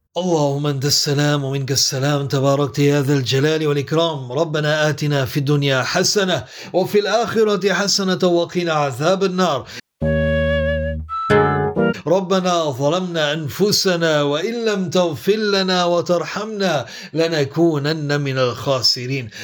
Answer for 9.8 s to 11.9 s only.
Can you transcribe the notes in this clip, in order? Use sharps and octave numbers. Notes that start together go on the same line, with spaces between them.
D#2 C#5
E6
F#2 D3 G#3 F#6 A6
E3 G3 A#3 A#4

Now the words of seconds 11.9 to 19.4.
ربنا ظلمنا أنفسنا وإن لم تغفر لنا وترحمنا لنكونن من الخاسرين.